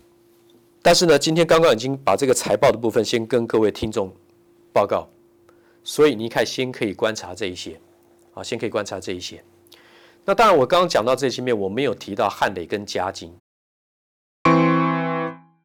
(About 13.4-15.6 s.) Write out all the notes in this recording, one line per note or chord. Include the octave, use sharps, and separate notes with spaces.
E3 C4 C6 C#6 D7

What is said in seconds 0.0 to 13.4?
但是呢，今天刚刚已经把这个财报的部分先跟各位听众报告，所以你看先可以观察这一些。啊，先可以观察这一些。那当然，我刚刚讲到这些面，我没有提到汉磊跟嘉金。